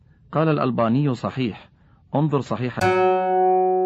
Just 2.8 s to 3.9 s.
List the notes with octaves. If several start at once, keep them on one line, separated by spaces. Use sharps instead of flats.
F#3